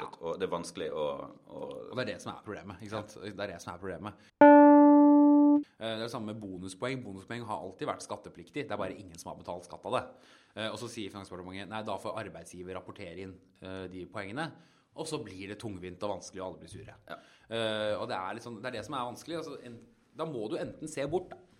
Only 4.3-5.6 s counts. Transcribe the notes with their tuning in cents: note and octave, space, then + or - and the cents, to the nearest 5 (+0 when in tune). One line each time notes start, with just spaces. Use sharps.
D4 -15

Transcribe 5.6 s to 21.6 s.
Eh, Det er det samme med bonuspoeng. Bonuspoeng har alltid vært skattepliktig. Det er bare ingen som har betalt skatt av det. Eh, Og så sier Finansdepartementet nei, da får arbeidsgiver rapportere inn eh, de poengene. Og så blir det tungvint og vanskelig, og alle blir sure. Ja. Uh, Og det er, sånn, det er det som er vanskelig. Altså, en, da må du enten se bort, da.